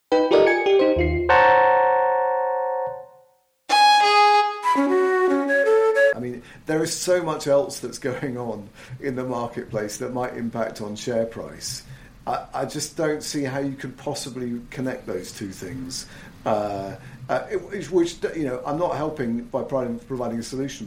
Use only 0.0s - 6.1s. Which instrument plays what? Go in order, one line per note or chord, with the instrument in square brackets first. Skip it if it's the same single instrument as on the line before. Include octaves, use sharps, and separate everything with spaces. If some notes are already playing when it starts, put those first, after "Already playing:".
[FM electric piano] D#4 B4 G5
F4 G4 A4 A#4 D5 D#5
G#5 G#6 C#7
G4
D#4 C5
D#2 F4 C7
[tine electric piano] C5 C#5 F#5 A5 A#5
[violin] G#5
G#4
[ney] B5
C#4
F#4
C#4
C#5
A4
C#5